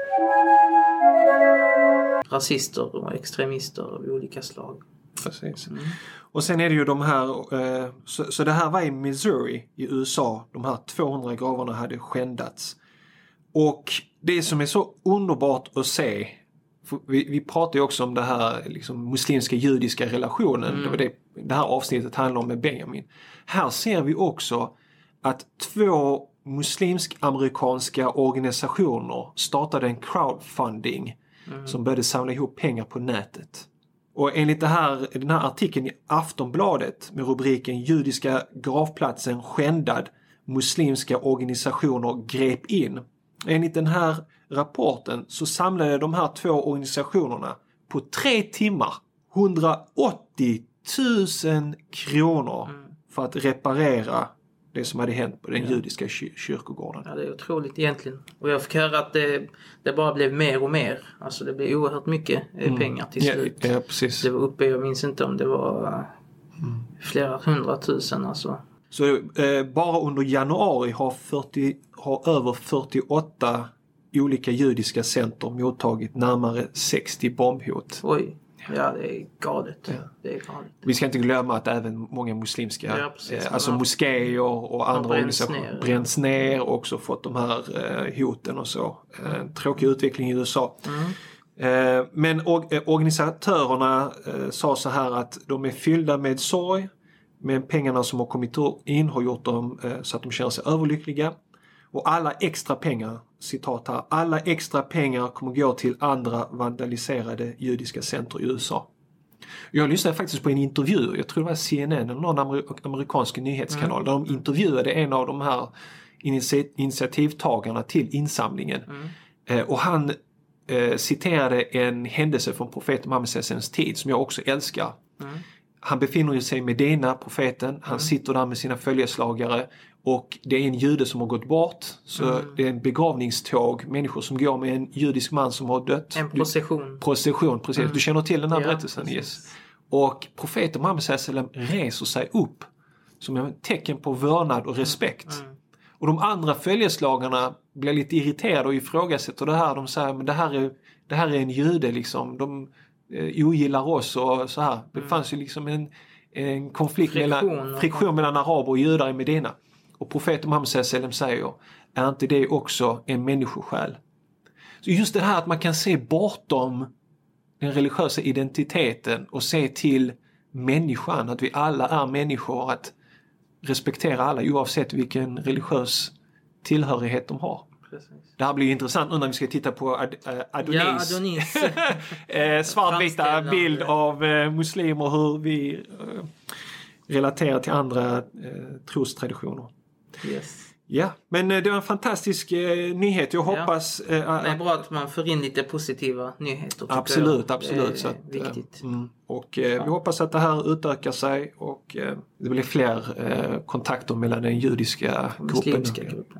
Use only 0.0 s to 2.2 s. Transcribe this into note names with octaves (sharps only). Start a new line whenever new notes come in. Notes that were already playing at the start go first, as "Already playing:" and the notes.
Already playing: C#5
G5
E4
G#5
E4 G#5
E4 G#5
C#4 F5
E5
C#4 C#5
E5
C5
C#4
C5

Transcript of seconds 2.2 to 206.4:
Rasister och extremister av olika slag. Precis. Mm. Och sen är det ju de här, eh, så, så det här var i Missouri i USA. De här 200 gravarna hade skändats. Och det som är så underbart att se vi, vi pratar ju också om det här liksom, muslimska judiska relationen. Det var det det här avsnittet handlar om med Benjamin. Här ser vi också att två muslimsk-amerikanska organisationer startade en crowdfunding som började samla ihop pengar på nätet. Och enligt det här, den här artikeln i Aftonbladet med rubriken Judiska gravplatsen skändad. Muslimska organisationer grep in. Enligt den här rapporten så samlade de här två organisationerna på tre timmar 180 000 kronor för att reparera det som hade hänt på den judiska ky- kyrkogården. Ja, det är otroligt egentligen. Och jag fick höra att det, det bara blev mer och mer. Alltså det blev oerhört mycket eh, pengar till slut. Ja, ja, precis. Det var uppe, jag minns inte om det var eh, flera hundratusen alltså. Så eh, bara under januari har, 40, har över 48 olika judiska center mottagit närmare 60 bombhot. Oj. Ja, det är galet. Ja. Det är galet. Vi ska inte glömma att även många muslimska, Ja, precis. eh, alltså Ja. moskéer och andra organisationer ner. bränns ner och också fått de här eh, hoten och så. Eh, tråkig utveckling i USA. Mm. Eh, men or- eh, organisatörerna eh, sa så här att de är fyllda med sorg. Men pengarna som har kommit in har gjort dem eh, så att de känner sig överlyckliga. Och alla extra pengar, citat här, alla extra pengar kommer gå till andra vandaliserade judiska center i USA. Jag lyssnade faktiskt på en intervju, jag tror det var CNN eller någon amer- amerikansk nyhetskanal, där de intervjuade en av de här initia- initiativtagarna till insamlingen. Eh, och han eh, citerade en händelse från profeten Muhammed Sesens tid som jag också älskar. Han befinner sig i Medina, profeten. Han sitter där med sina följeslagare. Och det är en jude som har gått bort. Så det är en begravningståg. Människor som går med en judisk man som har dött. En procession. Procession, precis. Du känner till den här Ja, berättelsen? precis. Yes. Och profeten Muhammed sallam reser sig upp som ett tecken på vördnad och respekt. Och de andra följeslagarna blir lite irriterade och ifrågasätter det här. De säger men det här är, det här är en jude liksom. De eh, ogillar oss och så här. Det fanns ju liksom en, en konflikt Friktion mellan, friktion mellan araber och judar i Medina. Och profeten Muhammed sallam säger är inte det också en människosjäl? Så just det här att man kan se bortom den religiösa identiteten och se till människan, att vi alla är människor, att respektera alla oavsett vilken religiös tillhörighet de har. Precis. Det här blir intressant nu när vi ska titta på Ad äh, Adonis. Ja, Adonis. eh, svartvita bild av eh, muslimer hur vi eh, relaterar till andra eh, trostraditioner. yes. Ja, men eh, det var en fantastisk eh, nyhet. Jag Ja. hoppas eh, Det är bra att man får in lite positiva nyheter. Absolut, jag. absolut. Det är att, eh, viktigt. mm, och eh, vi hoppas att det här utökar sig och eh, det blir fler kontakter mellan den judiska gruppen. Muslimska gruppen.